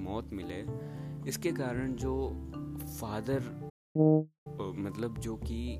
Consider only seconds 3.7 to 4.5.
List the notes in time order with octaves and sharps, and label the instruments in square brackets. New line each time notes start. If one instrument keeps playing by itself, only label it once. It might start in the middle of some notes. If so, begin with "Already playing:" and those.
[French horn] D#3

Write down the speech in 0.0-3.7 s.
मौत मिले। इसके कारण जो फादर